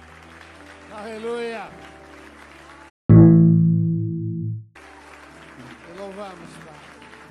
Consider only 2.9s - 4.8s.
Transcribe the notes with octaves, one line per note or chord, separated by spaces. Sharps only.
A2 E3